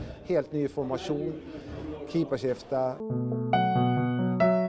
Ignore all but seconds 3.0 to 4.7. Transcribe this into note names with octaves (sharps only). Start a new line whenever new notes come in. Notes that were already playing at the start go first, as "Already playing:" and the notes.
Already playing: A3
B2
A3
F#3 F#5
B2
B2
F#3
F#3 E5